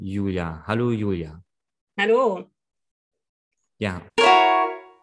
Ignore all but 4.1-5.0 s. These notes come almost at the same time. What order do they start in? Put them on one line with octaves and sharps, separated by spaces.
A#4 C#5 E4 F#4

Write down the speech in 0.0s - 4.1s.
Julia. Hallo Julia. Hallo. Ja,